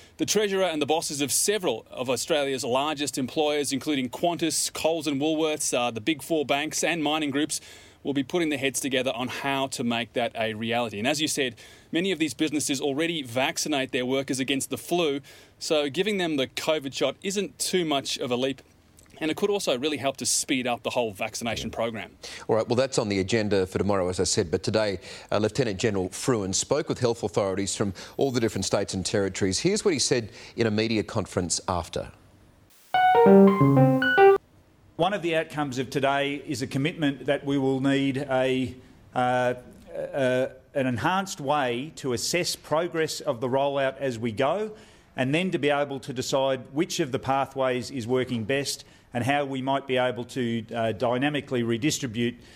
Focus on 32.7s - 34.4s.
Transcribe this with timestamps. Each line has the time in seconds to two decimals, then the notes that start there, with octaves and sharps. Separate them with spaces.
32.94 F#5
33.15 A#4
33.26 G3
33.47 C6
33.60 C#3
33.77 C4
34.02 F#6
34.18 G4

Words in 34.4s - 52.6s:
One of the outcomes of today is a commitment that we will need a, uh, uh, an enhanced way to assess progress of the rollout as we go, and then to be able to decide which of the pathways is working best and how we might be able to uh, dynamically redistribute